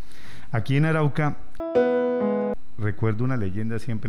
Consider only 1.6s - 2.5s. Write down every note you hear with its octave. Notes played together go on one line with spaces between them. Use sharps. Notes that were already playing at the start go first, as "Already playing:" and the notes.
Already playing: E4
B3
G#3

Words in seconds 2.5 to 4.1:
recuerdo una leyenda, siempre